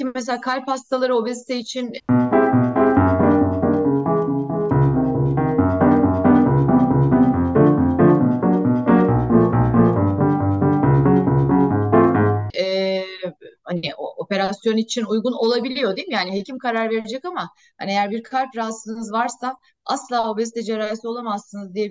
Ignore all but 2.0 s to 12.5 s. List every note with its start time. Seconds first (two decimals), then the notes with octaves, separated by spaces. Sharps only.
2.09 B2
2.31 G#3 C4 E4 G4
2.53 B2
2.76 G#3 C4 E4 G4
2.96 F#2
3.19 D#3 G3 A#3 D4
3.41 F#2
3.62 D#3 G3 A#3 D4
3.85 C#3
4.06 E3 G#3
4.27 C#3
4.49 E3 G#3
4.71 C#2
4.94 C3 D#3
5.15 C#2
5.37 C3 D#3
5.58 F#2
5.81 D#3 G3 B3 D4
6.03 F#2
6.24 D#3 G3 B3 D4
6.46 C#2
6.68 C3 E3 G3 B3
6.91 C#2
7.11 C3 E3 G3 B3
7.34 F2
7.55 D3 F3 A3
7.77 F2
7.99 D3 F3 A3
8.20 B2
8.42 F#3 A#3 D4
8.65 B2
8.86 F#3 A#3 D4
9.08 B1
9.30 A#2 F3 A3
9.53 B1
9.74 A#2 F3 A3
9.96 G2
10.18 D3 G3
10.40 G2
10.61 D3 G3
10.83 C#2
11.05 C#3 F#3
11.27 C#2
11.49 C#3 F#3
11.70 G#2
11.92 E3 A3 C4 F4
12.15 G#2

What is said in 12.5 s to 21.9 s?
e, hani operasyon için uygun olabiliyor değil mi? Yani hekim karar verecek ama hani eğer bir kalp rahatsızlığınız varsa asla obezite cerrahisi olamazsınız diye